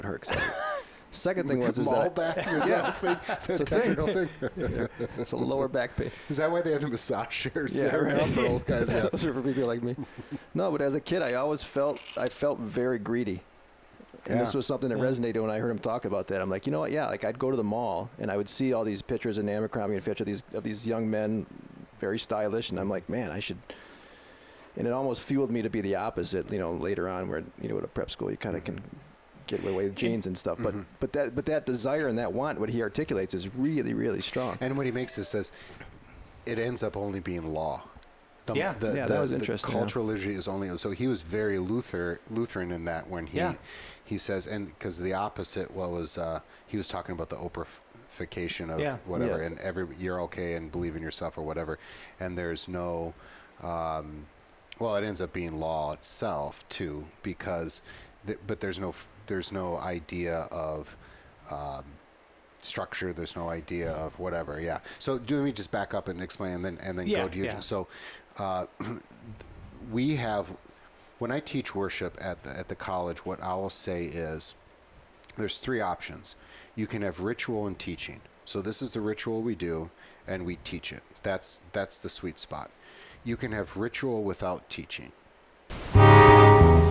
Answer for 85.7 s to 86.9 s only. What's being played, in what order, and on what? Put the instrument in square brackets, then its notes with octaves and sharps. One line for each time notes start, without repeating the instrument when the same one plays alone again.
[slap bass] G#2 [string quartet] C#3 G#3 D#4 G4
[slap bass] G#2
E2